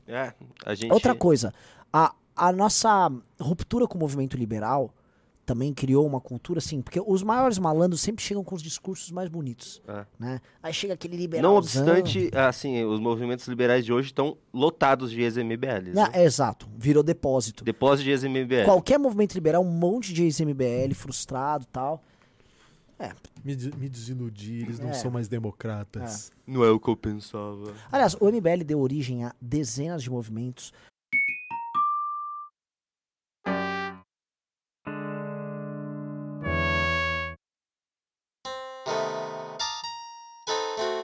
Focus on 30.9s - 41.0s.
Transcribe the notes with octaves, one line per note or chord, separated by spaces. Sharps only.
C#7
D#7
A#5
D6
F#2 G4 D5
D3 G#3 D4
E2 C#5
C4
C3 D#3 A3 B3
F5 A5 A#5 D6 D#6
A#5
C4 D#4 A4 B4 G#5
A3 C4 F#4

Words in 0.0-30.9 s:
É, a gente... Outra coisa, a, a nossa ruptura com o movimento liberal também criou uma cultura assim, porque os maiores malandros sempre chegam com os discursos mais bonitos, É. né? Aí chega aquele liberal. Não obstante, assim, os movimentos liberais de hoje estão lotados de ex-MBLs. né? é, exato, virou depósito. Depósito de ex-MBL. Qualquer movimento liberal, um monte de ex-MBL frustrado tal. Me, de- me desiludi, eles não É. são mais democratas. Não é o que eu pensava. Aliás, o MBL deu origem a dezenas de movimentos.